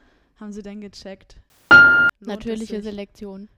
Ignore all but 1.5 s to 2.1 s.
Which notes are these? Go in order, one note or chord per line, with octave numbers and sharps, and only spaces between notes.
F6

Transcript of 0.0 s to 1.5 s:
haben sie dann gecheckt.